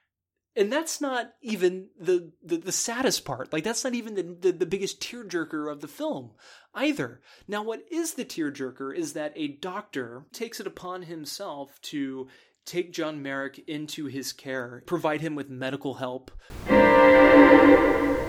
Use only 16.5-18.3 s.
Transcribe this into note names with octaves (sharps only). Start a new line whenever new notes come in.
D4 E4 G4 A#4 C5